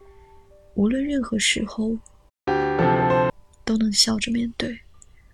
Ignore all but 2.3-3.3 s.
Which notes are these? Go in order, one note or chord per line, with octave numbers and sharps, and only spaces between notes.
D2 G4
C3 F3 A4
A4
C5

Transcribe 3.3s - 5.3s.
都能笑着面对。